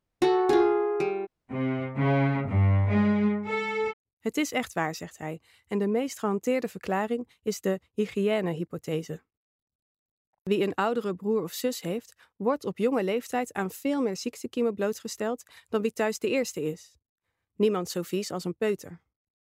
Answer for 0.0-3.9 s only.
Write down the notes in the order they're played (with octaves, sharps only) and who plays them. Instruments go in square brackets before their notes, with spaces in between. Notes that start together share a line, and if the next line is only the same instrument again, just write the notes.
[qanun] F#4 A4
F4 G#4
G3
[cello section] C3
C#3
G2
G#3
A4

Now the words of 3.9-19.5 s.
Het is echt waar, zegt hij, en de meest gehanteerde verklaring is de hygiënehypothese. Wie een oudere broer of zus heeft, wordt op jonge leeftijd aan veel meer ziektekiemen blootgesteld dan wie thuis de eerste is. Niemand zo vies als een peuter.